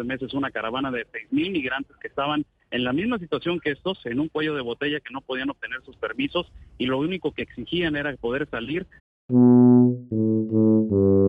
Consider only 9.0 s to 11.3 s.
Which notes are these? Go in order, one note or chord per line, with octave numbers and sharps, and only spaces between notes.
B2
A2
A2
G2